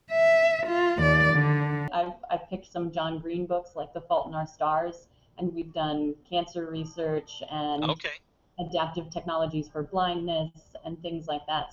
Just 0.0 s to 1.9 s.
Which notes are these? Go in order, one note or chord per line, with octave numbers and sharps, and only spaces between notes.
E5
F4
D#2 D5
D3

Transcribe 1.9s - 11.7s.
I've I've picked some John Green books like The Fault in Our Stars, and we've done cancer research and Okay. adaptive technologies for blindness and things like that.